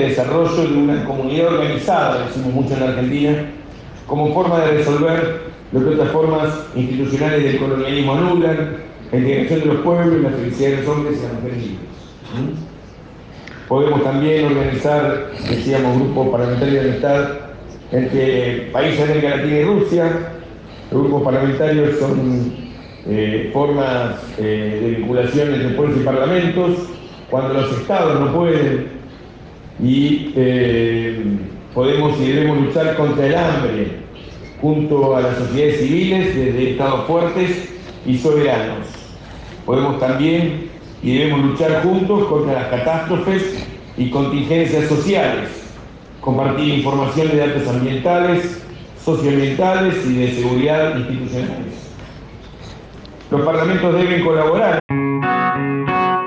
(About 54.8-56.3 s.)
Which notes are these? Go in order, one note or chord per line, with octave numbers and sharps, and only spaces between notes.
C#3
F#3 B3 F#4
C#3
F#3 B3 F#4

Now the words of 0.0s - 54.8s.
de desarrollo de una comunidad organizada, decimos mucho en la Argentina, como forma de resolver lo que otras formas institucionales del colonialismo anulan, la integración de los pueblos y la felicidad de los hombres y las mujeres libres. Podemos también organizar, decíamos, grupos parlamentarios de amistad entre países de América Latina y Rusia, los grupos parlamentarios son eh, formas eh, de vinculación entre pueblos y parlamentos, cuando los estados no pueden y eh, podemos y debemos luchar contra el hambre junto a las sociedades civiles desde estados fuertes y soberanos. Podemos también y debemos luchar juntos contra las catástrofes y contingencias sociales, compartir información de datos ambientales, socioambientales y de seguridad institucionales. Los parlamentos deben colaborar